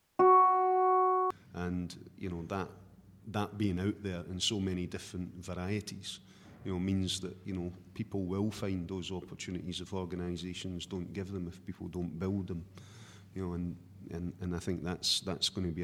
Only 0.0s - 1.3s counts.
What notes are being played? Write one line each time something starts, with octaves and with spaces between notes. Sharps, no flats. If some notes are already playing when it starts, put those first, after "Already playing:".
F#4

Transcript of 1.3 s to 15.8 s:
And you know that that being out there in so many different varieties, you know, means that you know people will find those opportunities if organisations don't give them, if people don't build them, you know, and and, and I think that's that's going to be